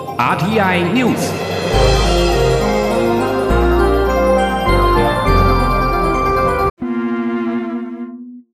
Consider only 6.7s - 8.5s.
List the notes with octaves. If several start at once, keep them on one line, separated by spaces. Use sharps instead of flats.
A#3 B3 F4